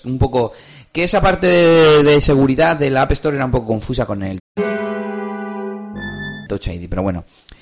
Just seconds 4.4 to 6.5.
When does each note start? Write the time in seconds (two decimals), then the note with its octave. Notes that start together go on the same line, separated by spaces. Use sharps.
4.57 G#3 A3 G4 B4
5.93 G1 A6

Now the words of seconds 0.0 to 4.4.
Un poco que esa parte de, seguridad de la App Store era un poco confusa con el